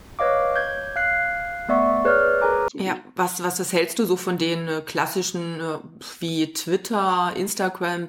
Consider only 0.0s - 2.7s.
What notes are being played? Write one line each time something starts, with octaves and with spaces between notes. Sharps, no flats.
B4 C#5 D#5 F5 D6
G6 G#6
F5 F#6 C7
A3 B3 D5 E5 C#6
G#4 B4 C#5 D5 F6
G#4 A#4 B4 G#5 A#5 D6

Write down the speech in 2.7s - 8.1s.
so Ja, was, was, was hältst du so von den äh, klassischen äh, wie Twitter, Instagram,